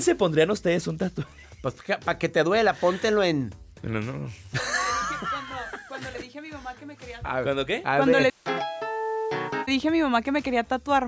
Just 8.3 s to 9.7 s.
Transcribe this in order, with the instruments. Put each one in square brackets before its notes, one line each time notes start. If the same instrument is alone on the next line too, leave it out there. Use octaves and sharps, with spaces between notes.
[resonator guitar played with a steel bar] E3 F3 G#3 C4 G#4
E5 G#5
A4
B2 D#3 F#3
G#3 C4 D#4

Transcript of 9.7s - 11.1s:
dije a mi mamá que me quería tatuar,